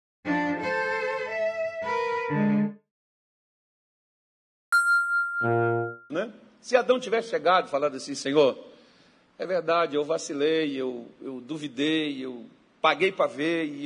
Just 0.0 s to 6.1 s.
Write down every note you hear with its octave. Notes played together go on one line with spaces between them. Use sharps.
F3 D4
A4 C5
E5
A#4 B4
D3 G#3
F6
A#2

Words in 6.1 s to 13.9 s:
né? Se Adão tivesse chegado falando assim, Senhor, é verdade, eu vacilei, eu, eu duvidei, eu paguei para ver e